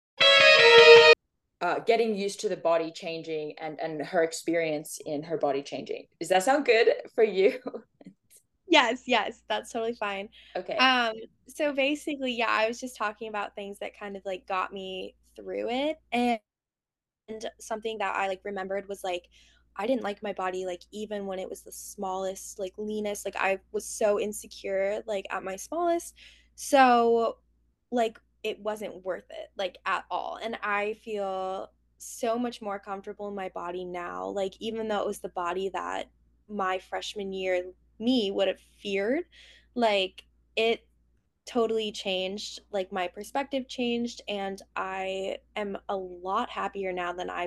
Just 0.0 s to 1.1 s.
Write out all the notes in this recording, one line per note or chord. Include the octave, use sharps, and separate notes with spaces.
C#5 E5
D#5
A#4 E5
D#5
D#5